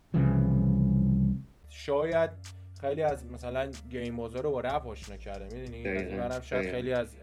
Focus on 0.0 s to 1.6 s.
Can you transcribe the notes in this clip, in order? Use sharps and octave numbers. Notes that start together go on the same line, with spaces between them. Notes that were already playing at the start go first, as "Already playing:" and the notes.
C2 C#3 E3 F3